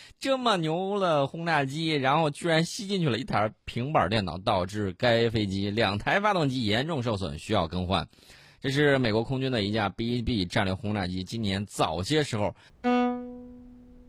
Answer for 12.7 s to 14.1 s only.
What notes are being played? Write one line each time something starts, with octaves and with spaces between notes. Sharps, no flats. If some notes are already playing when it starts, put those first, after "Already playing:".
B3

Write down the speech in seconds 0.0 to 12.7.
这么牛的轰炸机，然后居然吸进去了一台平板电脑，导致该飞机两台发动机严重受损，需要更换。这是美国空军的一架 B B 战略轰炸机，今年早些时候